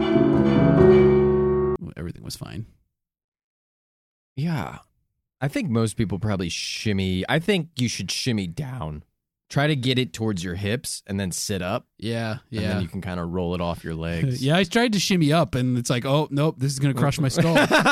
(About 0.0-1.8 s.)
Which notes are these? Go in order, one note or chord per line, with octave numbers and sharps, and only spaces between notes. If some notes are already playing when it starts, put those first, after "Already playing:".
Already playing: D2 E4
C#3 F3
C#2
C#3 E3
C#2 F#4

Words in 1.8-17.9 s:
everything was fine. Yeah. I think most people probably shimmy. I think you should shimmy down. Try to get it towards your hips and then sit up. Yeah, And yeah. then you can kind of roll it off your legs. Yeah, I tried to shimmy up, and it's like, oh nope, this is gonna crush my skull